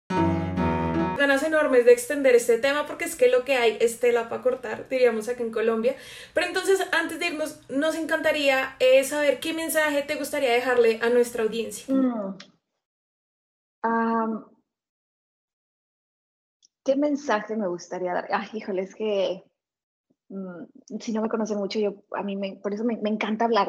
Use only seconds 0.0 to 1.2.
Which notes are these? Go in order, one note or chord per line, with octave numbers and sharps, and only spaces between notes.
F#3
F#2 E3
E2 F#3
E3
F#3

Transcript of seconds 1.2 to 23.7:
ganas enormes de extender este tema porque es que lo que hay es tela para cortar, diríamos acá en Colombia. Pero entonces, antes de irnos, nos encantaría eh, saber qué mensaje te gustaría dejarle a nuestra audiencia. Mm. ¿Qué mensaje me gustaría dar? Ay, híjole, es que mm, si no me conocen mucho, yo a mí me, por eso me, encanta hablar,